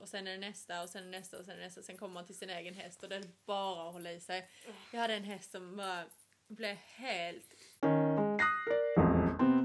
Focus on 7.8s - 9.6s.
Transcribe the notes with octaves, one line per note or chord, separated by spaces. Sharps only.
D#3 C#4
G#3
D#6 F#6 A#6 C7
A#4 D5
E1 A1 F2
C3 B3 C4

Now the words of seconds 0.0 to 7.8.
Och sen är det nästa och sen är det nästa och sen är det nästa. Sen kommer man till sin egen häst och det är bara att hålla i sig. Jag hade en häst som bara blev helt